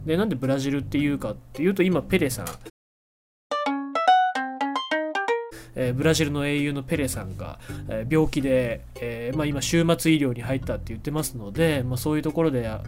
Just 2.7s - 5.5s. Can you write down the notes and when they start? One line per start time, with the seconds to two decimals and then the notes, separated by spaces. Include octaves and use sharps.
3.51 D5
3.66 C#4
3.95 E5
4.08 F#5
4.35 C4
4.61 C#4
4.76 C6
4.91 D#4
5.15 G4
5.28 A#4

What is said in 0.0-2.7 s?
で、なんでブラジルっていうかっていうと、今、ペレさん、